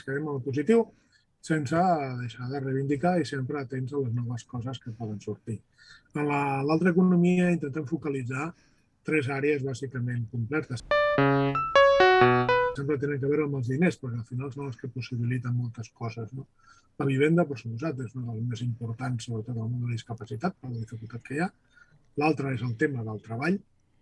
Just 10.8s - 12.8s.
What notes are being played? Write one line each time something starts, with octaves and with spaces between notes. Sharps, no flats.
D5
C#3
E6
C#5
F#4
B2
B4